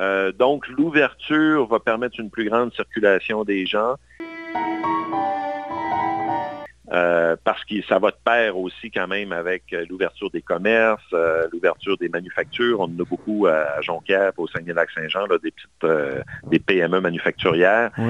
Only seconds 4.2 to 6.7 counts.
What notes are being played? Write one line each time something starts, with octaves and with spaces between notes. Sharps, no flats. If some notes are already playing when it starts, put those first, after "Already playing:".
Already playing: E4
F#5 A#5
A#5 C#6
D4 G5 B5
E4 B5
A#5
G5
F#5 A#5
G5 B5
G5
D4 F#5 A#5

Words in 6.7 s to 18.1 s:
Euh, parce que ça va de pair aussi quand même avec euh, l'ouverture des commerces, euh, l'ouverture des manufactures. On en a beaucoup à Jonquière, au Saguenay-Lac-Saint-Jean, des petites des PME manufacturières.